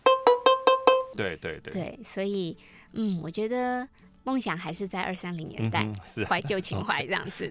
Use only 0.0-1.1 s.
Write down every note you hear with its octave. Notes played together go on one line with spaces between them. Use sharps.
C5
B4
C5
C5
C5